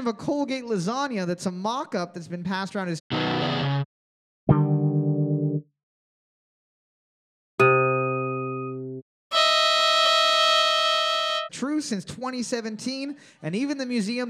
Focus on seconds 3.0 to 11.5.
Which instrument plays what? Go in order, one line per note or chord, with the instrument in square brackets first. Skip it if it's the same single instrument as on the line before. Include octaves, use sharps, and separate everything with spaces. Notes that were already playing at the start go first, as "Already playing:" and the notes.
[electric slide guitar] B2 D#3 F#3 B3
C#3 E3 B3 G#4 D5
C#3
[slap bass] D3 D#3 G3
[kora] C3 [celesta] D#6 D#7
[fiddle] D#5 E5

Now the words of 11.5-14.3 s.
true since 2017, and even the museum